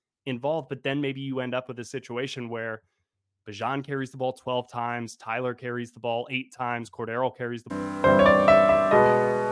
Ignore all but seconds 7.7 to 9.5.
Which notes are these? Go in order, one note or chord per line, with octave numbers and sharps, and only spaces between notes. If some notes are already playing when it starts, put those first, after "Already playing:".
Already playing: G2 E3 C4
G2 E3 G3 C4 C5
C#5
D5
E5
E5
B2 G#3 B3 D#5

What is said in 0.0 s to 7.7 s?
involved? But then maybe you end up with a situation where Bijan carries the ball 12 times, Tyler carries the ball eight times, Cordarrelle carries the